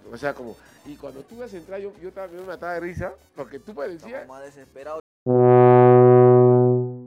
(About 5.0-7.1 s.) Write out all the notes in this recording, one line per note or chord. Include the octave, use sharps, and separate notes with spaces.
B2